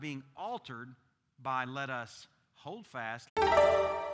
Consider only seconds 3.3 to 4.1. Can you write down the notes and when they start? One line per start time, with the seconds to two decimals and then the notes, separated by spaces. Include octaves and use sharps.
3.37 A4
3.42 G4
3.47 A#5
3.52 E5
3.57 D5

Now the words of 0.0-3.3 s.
being altered by let us hold fast,